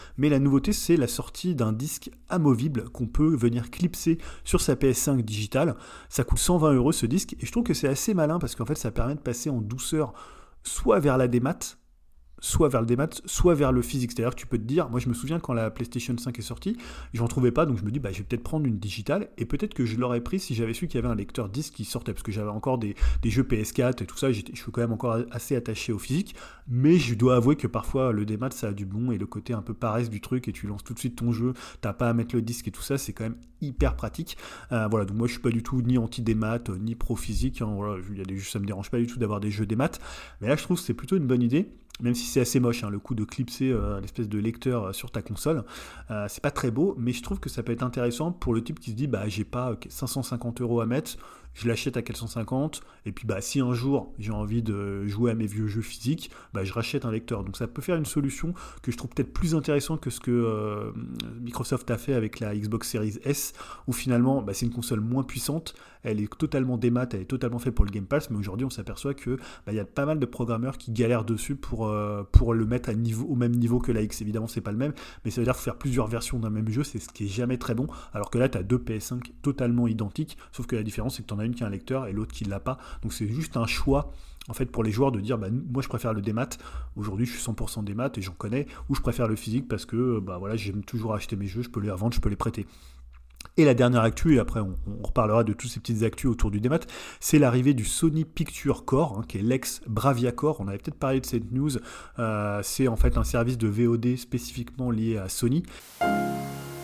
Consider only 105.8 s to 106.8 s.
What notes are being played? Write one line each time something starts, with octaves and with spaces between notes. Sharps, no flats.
C#2 C#3 F3 G#3 D#4 F5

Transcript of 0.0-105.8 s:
Mais la nouveauté, c'est la sortie d'un disque amovible qu'on peut venir clipser sur sa PS5 digitale. Ça coûte 120 euros ce disque, et je trouve que c'est assez malin parce qu'en fait, ça permet de passer en douceur soit vers la démat, soit vers le démat, soit vers le physique. C'est-à-dire que tu peux te dire, moi je me souviens quand la PlayStation 5 est sortie, j'en trouvais pas, donc je me dis, bah, je vais peut-être prendre une digitale, et peut-être que je l'aurais pris si j'avais su qu'il y avait un lecteur disque qui sortait, parce que j'avais encore des, jeux PS4 et tout ça, je suis quand même encore assez attaché au physique, mais je dois avouer que parfois le démat ça a du bon, et le côté un peu paresse du truc, et tu lances tout de suite ton jeu, t'as pas à mettre le disque et tout ça, c'est quand même hyper pratique. Euh, voilà, donc moi je suis pas du tout ni anti-démat, euh, ni pro-physique, hein, voilà, ça me dérange pas du tout d'avoir des jeux démat, mais là je trouve que c'est plutôt une bonne idée. Même si c'est assez moche, hein, le coup de clipser euh, l'espèce de lecteur euh, sur ta console, euh, c'est pas très beau, mais je trouve que ça peut être intéressant pour le type qui se dit bah j'ai pas euh, 550 euros à mettre, je l'achète à 450, et puis bah si un jour j'ai envie de jouer à mes vieux jeux physiques, bah je rachète un lecteur. Donc ça peut faire une solution que je trouve peut-être plus intéressante que ce que euh, Microsoft a fait avec la Xbox Series S, où finalement bah, c'est une console moins puissante, elle est totalement démat, elle est totalement faite pour le Game Pass, mais aujourd'hui on s'aperçoit que bah, y a pas mal de programmeurs qui galèrent dessus pour, euh, pour le mettre au même niveau que la X. Évidemment c'est pas le même, mais ça veut dire faire plusieurs versions d'un même jeu, c'est ce qui est jamais très bon, alors que là tu as deux PS5 totalement identiques, sauf que la différence c'est que tu en as qui a un lecteur et l'autre qui l'a pas, donc c'est juste un choix en fait pour les joueurs de dire bah, moi je préfère le démat aujourd'hui je suis 100% démat et j'en connais. Ou je préfère le physique parce que bah voilà j'aime toujours acheter mes jeux je peux les revendre je peux les prêter et la dernière actu, et après on, reparlera de tous ces petites actus autour du démat, c'est l'arrivée du Sony Picture Core, hein, qui est l'ex Bravia Core. On avait peut-être parlé de cette news. Euh, c'est en fait un service de VOD spécifiquement lié à Sony